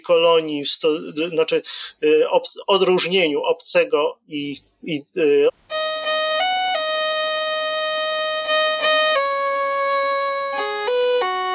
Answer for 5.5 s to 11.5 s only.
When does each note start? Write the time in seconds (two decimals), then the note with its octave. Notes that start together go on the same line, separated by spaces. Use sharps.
5.71 D#5
6.05 D#5
6.40 F#5
6.75 D#5
8.47 D#5
8.81 D#5
9.15 C#5
10.54 G#4
10.87 B4
11.22 F#4